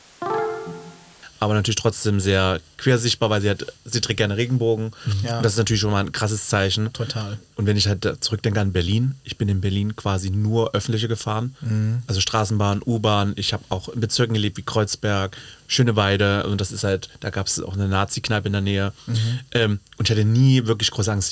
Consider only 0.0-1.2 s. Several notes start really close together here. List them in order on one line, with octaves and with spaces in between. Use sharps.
F4 G4 A4 G#5 F5